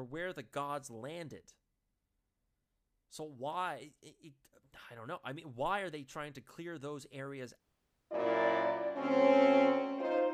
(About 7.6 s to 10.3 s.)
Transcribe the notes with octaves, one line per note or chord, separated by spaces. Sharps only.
F#2 A#2 E4 D5
D2 C4 C#4
D#4 F4 C5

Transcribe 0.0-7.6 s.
where the gods landed. So why it, it, I don't know. I mean, why are they trying to clear those areas